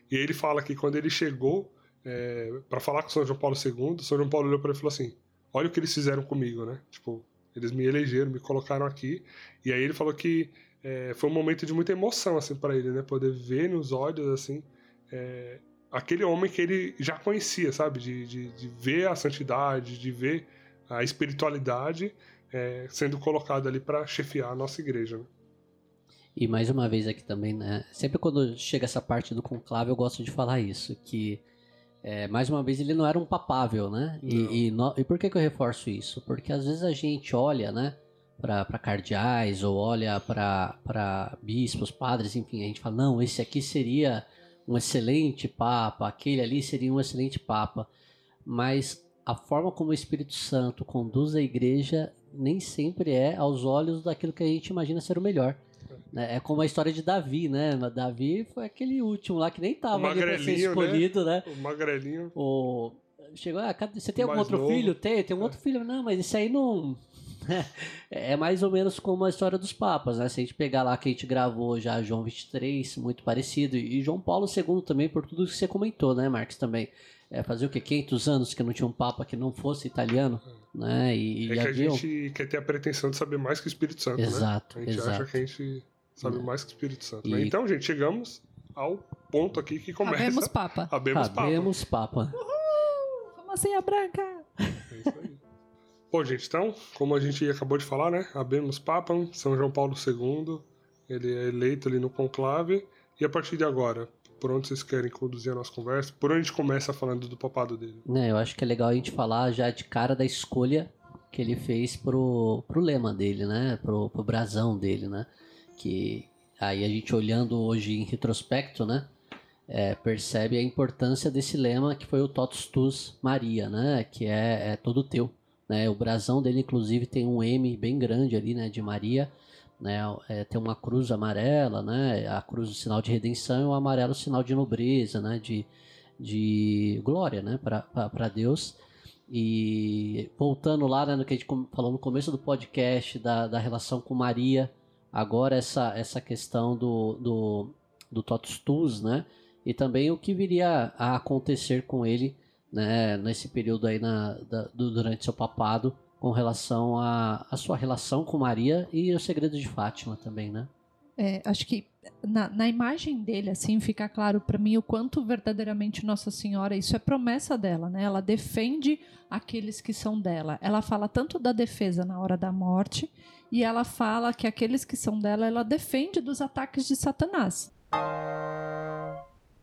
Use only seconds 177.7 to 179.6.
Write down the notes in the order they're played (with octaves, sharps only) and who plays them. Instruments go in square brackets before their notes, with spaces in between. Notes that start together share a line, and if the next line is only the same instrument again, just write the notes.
[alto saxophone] D#3 [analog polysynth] C#5 F5 C6 [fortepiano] G#5 A5 D#6